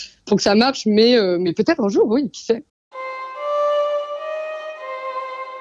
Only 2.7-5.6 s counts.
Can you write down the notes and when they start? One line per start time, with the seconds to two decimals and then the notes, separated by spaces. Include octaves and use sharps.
2.94 C5
3.39 D5
4.19 D#5
4.80 C5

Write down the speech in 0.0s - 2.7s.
pour que ça marche, mais euh, mais peut-être un jour, oui, qui sait.